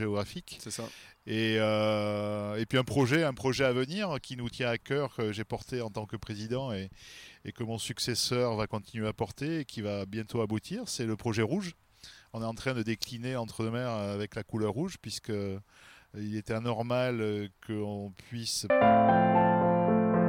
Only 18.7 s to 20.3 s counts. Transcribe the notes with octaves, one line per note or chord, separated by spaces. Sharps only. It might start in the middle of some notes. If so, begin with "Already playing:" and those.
Already playing: C4 D5
A2 F5
F3 G5
F3 A5
F3
A3
F3